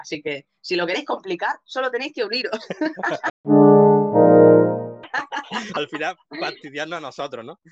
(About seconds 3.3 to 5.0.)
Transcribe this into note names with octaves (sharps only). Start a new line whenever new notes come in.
D3 G#3 D4
A#2 F3 G#3 D#4 A#4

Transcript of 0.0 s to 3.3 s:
Así que si lo queréis complicar, solo tenéis que uniros.